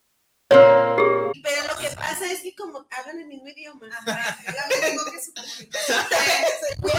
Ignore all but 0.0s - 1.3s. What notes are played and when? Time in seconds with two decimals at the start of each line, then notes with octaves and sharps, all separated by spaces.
0.51 A#2 A#3 C4 C#5
0.98 G4 G#4